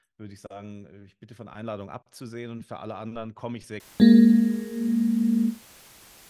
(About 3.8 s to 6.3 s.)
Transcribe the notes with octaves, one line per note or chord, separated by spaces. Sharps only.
G#3 A#3